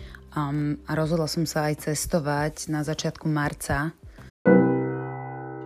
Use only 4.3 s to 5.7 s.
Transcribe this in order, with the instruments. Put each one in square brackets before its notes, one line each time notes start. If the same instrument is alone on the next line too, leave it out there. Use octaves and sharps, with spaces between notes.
[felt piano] C2 B4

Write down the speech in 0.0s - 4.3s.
um, a rozhodla som sa aj cestovať na začiatku marca